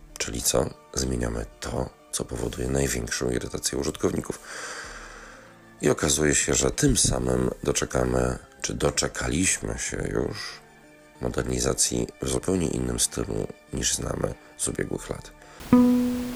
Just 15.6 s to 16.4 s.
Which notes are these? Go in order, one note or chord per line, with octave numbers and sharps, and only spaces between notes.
B3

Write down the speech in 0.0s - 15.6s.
Czyli co? Zmieniamy to, co powoduje największą irytację użytkowników. I okazuje się, że tym samym doczekamy, czy doczekaliśmy się już modernizacji w zupełnie innym stylu niż znamy z ubiegłych lat.